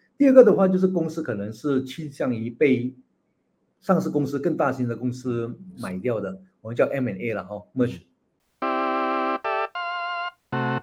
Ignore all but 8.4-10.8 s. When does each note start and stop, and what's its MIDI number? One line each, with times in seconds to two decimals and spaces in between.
8.62 9.36 60
8.62 9.36 64
8.62 9.36 67
8.62 9.36 74
9.45 9.65 67
9.45 9.65 69
9.45 9.65 74
9.45 9.65 76
9.75 10.28 77
9.75 10.28 84
10.53 10.78 48
10.53 10.78 57
10.53 10.78 66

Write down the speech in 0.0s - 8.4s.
第二个的话，就是公司可能是倾向于被 上市公司更大型的公司买掉的，我们叫 M&A 了哈，merge，